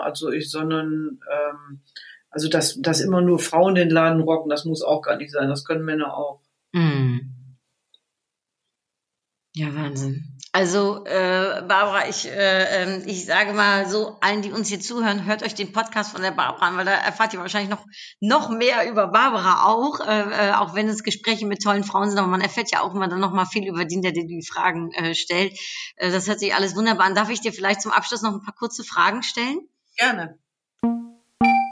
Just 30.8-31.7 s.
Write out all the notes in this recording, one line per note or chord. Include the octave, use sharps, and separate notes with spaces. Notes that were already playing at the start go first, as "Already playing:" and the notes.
A#3
A#3 G5 D7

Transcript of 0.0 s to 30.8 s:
Also ich, sondern ähm, also dass, dass immer nur Frauen den Laden rocken, das muss auch gar nicht sein. Das können Männer auch. Mm. Ja, Wahnsinn. Also, äh, Barbara, ich, äh, ähm, ich sage mal so, allen, die uns hier zuhören, hört euch den Podcast von der Barbara an, weil da erfahrt ihr wahrscheinlich noch, noch mehr über Barbara auch, äh, äh, auch wenn es Gespräche mit tollen Frauen sind, aber man erfährt ja auch immer dann noch mal viel über den, der dir die Fragen äh, stellt. Äh, das hört sich alles wunderbar an. Darf ich dir vielleicht zum Abschluss noch ein paar kurze Fragen stellen? Gerne.